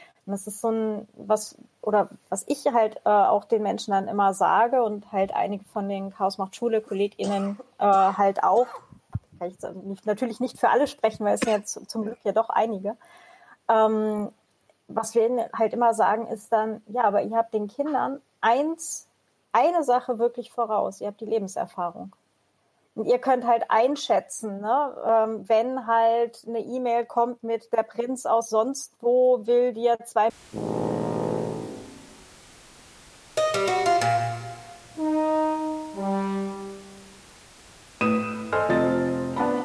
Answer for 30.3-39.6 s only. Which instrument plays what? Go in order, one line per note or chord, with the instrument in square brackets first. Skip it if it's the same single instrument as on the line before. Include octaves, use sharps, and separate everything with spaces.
[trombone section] A1 G#2 B2
[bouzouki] D#5
G3
F#4
F4
A#2
[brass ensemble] D#4
G3
[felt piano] A2 B4 D#6 D#7 E7
A4 C5 D#5 G#5 C6 F6
F1 F3 C4 D#5 A6
B3 D4 A5 B5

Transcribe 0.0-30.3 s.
Und das ist so ein, was, oder was ich halt äh, auch den Menschen dann immer sage und halt einige von den Chaos macht Schule KollegInnen äh, halt auch, kann ich nicht, natürlich nicht für alle sprechen, weil es sind jetzt zum Glück ja doch einige. Ähm, was wir ihnen halt immer sagen, ist dann, ja, aber ihr habt den Kindern eins, eine Sache wirklich voraus, ihr habt die Lebenserfahrung. Und ihr könnt halt einschätzen, ne? ähm, wenn halt eine E-Mail kommt mit der Prinz aus sonst wo will dir zwei